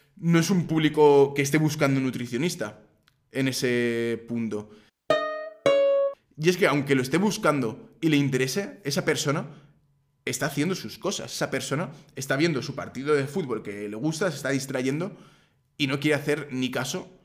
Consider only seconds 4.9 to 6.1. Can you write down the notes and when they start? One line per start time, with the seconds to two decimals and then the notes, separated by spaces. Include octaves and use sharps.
5.10 D#5
5.66 C#5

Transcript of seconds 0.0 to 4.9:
no es un público que esté buscando un nutricionista en ese punto.